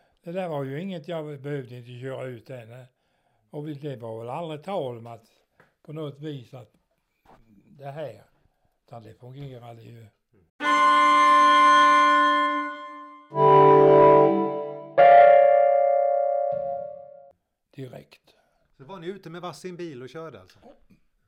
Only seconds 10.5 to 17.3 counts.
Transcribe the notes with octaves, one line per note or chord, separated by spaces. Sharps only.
D4 C6
D3 G3 E4
C#5 D5 F5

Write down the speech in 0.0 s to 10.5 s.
Det där var ju inget jag behövde inte köra ut henne. Och det var väl aldrig tal om att på något vis att det här. Utan det fungerade ju